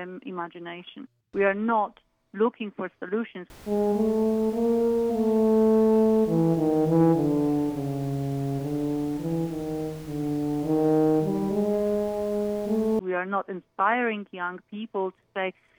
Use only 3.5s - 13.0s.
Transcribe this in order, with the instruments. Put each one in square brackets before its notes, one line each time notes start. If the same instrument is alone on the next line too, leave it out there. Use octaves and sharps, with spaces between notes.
[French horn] G#3
A3
A#3
A3
E3
D#3
E3
D3
C#3
D3
E3
D#3
D3
D#3
G3
G#3
A3